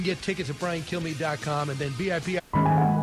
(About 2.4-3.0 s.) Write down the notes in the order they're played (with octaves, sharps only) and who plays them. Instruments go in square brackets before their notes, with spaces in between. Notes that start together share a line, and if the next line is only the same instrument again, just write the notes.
[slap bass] G#2 D#3 G#3 C#4 [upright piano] B5
[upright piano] G#5
F#5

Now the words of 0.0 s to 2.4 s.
get tickets at briankilmeade.com and then VIP